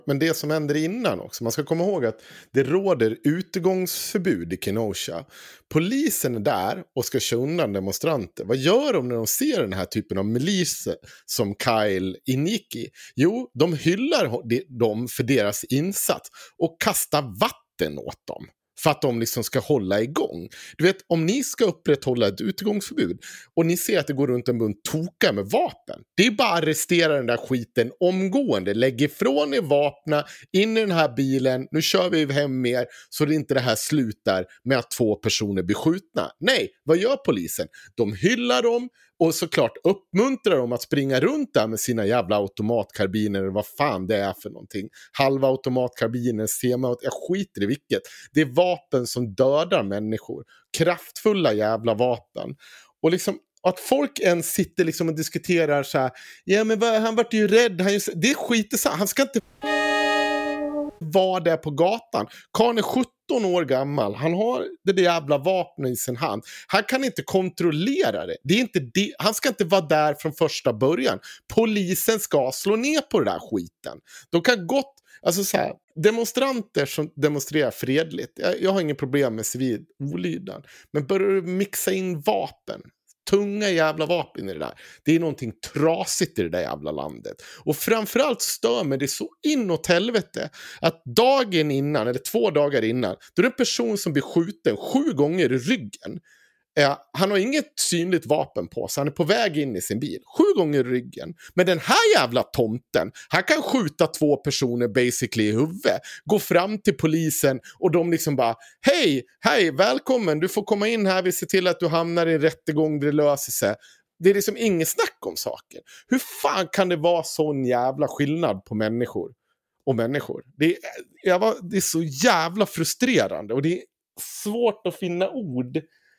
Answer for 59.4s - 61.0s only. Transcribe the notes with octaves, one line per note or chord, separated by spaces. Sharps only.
D4 G#4 D#5